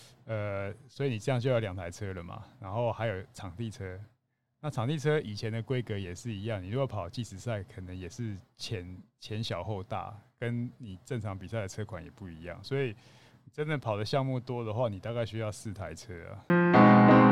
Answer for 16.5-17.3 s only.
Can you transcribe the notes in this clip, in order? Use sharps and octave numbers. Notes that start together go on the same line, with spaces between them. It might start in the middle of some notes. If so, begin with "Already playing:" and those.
Already playing: F3
B2 G#3 C4 D#4
B2 G#3 C4 D#4